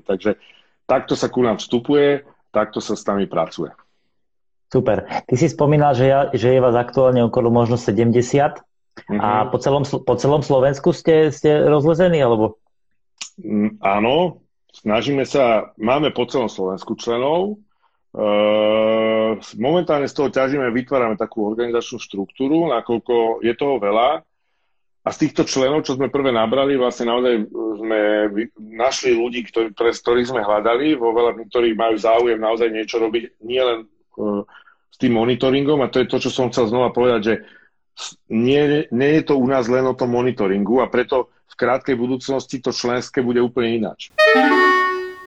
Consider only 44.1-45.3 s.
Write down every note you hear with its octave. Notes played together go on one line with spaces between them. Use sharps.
D#5
A4
C4
D4
F#4